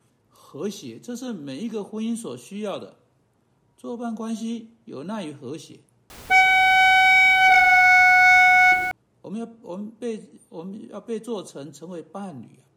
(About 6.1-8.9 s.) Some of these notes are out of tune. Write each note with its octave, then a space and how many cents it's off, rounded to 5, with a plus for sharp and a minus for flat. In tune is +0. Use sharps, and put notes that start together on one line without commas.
F#5 +35
F#5 -10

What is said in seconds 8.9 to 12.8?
我们要，我们被，我们要被做成成为伴侣啊。